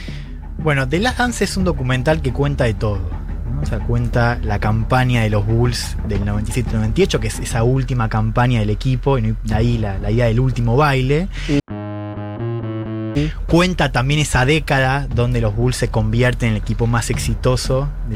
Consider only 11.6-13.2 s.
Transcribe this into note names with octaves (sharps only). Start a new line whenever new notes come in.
G#2
G#2
A#2
A2
A2